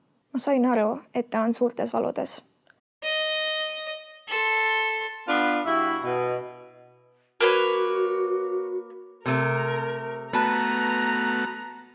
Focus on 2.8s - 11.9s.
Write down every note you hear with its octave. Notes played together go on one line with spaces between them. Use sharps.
D#5
A4 C6
B3 D4 F4 B4
G2 E4 F#4 E5
B2
A#3 F#4 B4 C#5
C3 A3 A#4
A3 B3 F#4 B4 A5 A#5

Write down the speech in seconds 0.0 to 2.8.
ma sain aru, et ta on suurtes valudes.